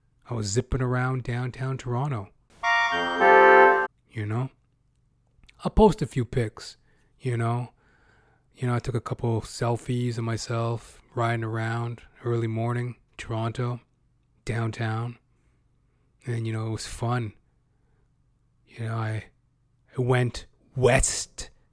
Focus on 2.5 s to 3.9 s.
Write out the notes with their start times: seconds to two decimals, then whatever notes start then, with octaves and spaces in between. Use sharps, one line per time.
2.64 F5 A#5 C#6 D6
2.92 F2 G6
3.20 G3 C4 F4 G4 A4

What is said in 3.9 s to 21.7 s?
you know. I'll post a few pics, you know. You know, I took a couple selfies of myself riding around early morning Toronto, downtown. And you know, it was fun. You know, I I went west